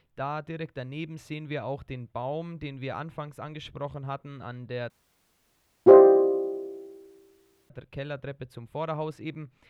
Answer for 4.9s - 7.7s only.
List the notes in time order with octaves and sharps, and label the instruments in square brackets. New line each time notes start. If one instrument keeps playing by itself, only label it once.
[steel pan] E4 F4 G4 C5 D5 D#5